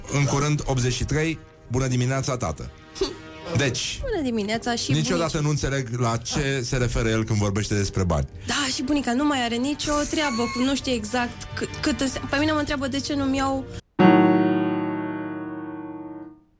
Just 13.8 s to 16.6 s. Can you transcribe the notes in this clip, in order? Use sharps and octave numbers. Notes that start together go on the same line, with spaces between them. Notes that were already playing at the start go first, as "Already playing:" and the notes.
A2 D#3 F#3